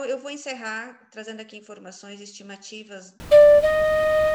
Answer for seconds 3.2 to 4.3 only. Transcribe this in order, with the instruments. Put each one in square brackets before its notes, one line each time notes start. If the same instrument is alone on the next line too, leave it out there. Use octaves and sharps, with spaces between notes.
[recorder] D5
D#5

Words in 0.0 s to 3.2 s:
eu vou encerrar trazendo aqui informações estimativas